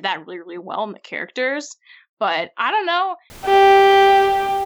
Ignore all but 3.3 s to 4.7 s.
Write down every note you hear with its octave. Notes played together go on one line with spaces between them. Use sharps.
G4